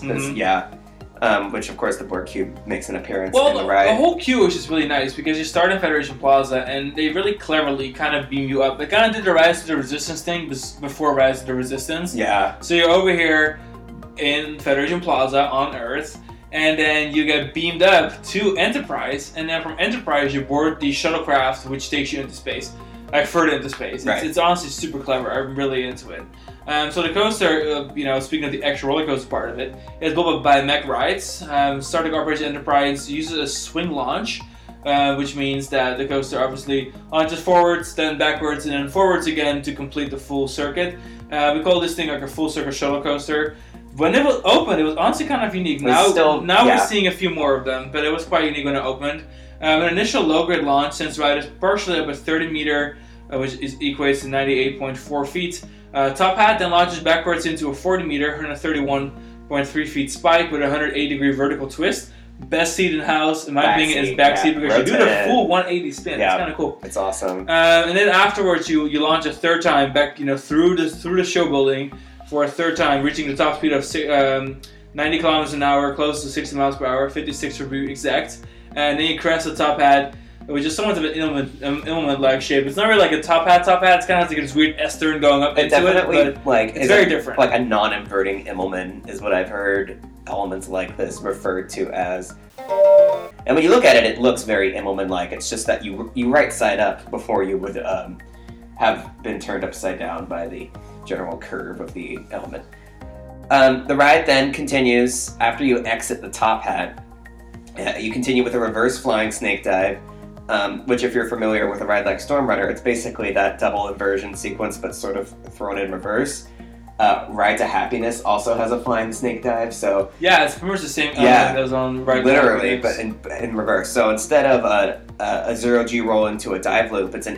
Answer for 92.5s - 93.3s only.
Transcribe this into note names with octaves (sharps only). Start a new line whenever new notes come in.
C4
G3 A#3
G3 A#3
F3 A3
A#3
F3 A3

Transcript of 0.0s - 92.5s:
This- Mhm. Yeah. Um, which of course the Borg cube makes an appearance Well, in the, ride. the whole queue is just really nice because you start in Federation Plaza and they really cleverly kind of beam you up. They kind of did the Rise to the Resistance thing before Rise to the Resistance. yeah. So you're over here in Federation Plaza on Earth, and then you get beamed up to Enterprise, and then from Enterprise you board the shuttlecraft, which takes you into space, like further into space. It's, Right. it's honestly super clever. I'm really into it. Um, so the coaster, uh, you know, speaking of the extra roller coaster part of it, is built by Mack Rides. Um, Star Trek Operation Enterprise uses a swing launch. Uh, which means that the coaster obviously launches forwards, then backwards, and then forwards again to complete the full circuit. Uh, we call this thing like a full circle shuttle coaster. When it was opened, it was honestly kind of unique. Now, still- now yeah. we're seeing a few more of them, but it was quite unique when it opened. Um, an initial low grade launch since ride is partially up a 30 meter, uh, which is, equates to 98.4 feet. Uh, top hat then launches backwards into a 40 meter, 131.3 feet spike with a 108 degree vertical twist. Best seat in house, in my Back opinion, is back yeah. seat because you do the full 180 spin. Yeah. It's kind of cool. It's awesome. Uh, and then afterwards, you you launch a third time back, you know, through the through the show building for a third time, reaching the top speed of um, 90 kilometers an hour, close to 60 miles per hour, 56 to be exact. And then you crest the top hat, which is somewhat of an Immelmann um, Immelmann-like shape. It's not really like a top hat top hat. It's kind of like this weird S turn going up It into definitely it, but like it's very a- different. Like a non-inverting Immelmann is what I've heard elements like this referred to as.